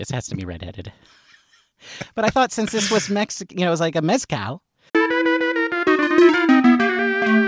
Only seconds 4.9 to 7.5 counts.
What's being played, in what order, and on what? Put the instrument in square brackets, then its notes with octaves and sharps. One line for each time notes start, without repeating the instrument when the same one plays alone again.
[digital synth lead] E4 [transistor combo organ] A4
[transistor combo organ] B4
B4
B4
A#4
F4
[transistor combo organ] D#4 [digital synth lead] F#4
[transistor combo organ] D4
[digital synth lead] F4
[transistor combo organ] D#4
[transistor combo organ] E4 [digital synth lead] F4
[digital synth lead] D#4
[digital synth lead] E4 [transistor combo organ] F4
[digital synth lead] C4 [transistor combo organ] D#4
[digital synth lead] B3 [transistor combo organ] E4
[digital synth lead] A#3 [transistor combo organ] G4
[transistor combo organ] F#4
G4
[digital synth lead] A#3
A3